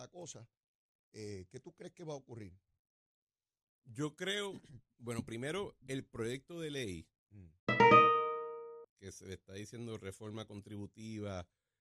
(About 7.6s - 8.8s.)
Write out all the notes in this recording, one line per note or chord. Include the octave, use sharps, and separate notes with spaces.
E5
A#4
D#5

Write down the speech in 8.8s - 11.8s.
que se le está diciendo reforma contributiva